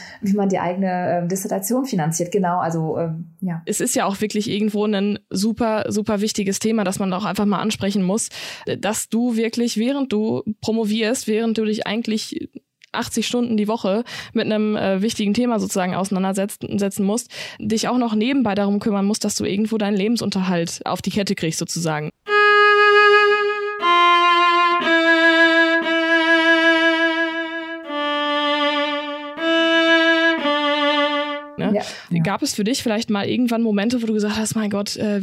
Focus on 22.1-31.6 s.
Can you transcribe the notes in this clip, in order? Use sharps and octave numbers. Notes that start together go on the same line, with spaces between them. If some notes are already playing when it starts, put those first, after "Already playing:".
G#4
F4
E4
E4
D4
E4
D4